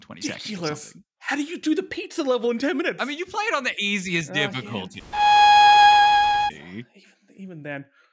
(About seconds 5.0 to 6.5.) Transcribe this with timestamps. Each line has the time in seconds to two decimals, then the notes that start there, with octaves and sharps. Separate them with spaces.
5.17 G#5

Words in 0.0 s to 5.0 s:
20 seconds. ridiculous. something. How do you do the pizza level in 10 minutes? I mean, you play it on the easiest yeah, difficulty.